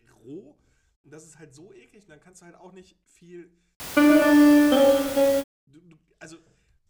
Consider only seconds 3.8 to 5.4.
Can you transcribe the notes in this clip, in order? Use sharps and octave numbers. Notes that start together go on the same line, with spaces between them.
D4
D#4
D4
C4
C#4
C#4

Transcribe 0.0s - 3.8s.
roh. Und das ist halt so eklig. Und dann kannst du halt auch nicht viel.